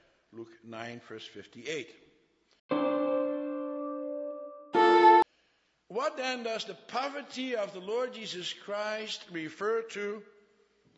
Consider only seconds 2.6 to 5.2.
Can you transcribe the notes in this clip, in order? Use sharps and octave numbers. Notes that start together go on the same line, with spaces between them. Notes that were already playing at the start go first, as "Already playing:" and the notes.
D4 C5
F4 A4 A#4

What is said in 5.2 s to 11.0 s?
What then does the poverty of the Lord Jesus Christ refer to?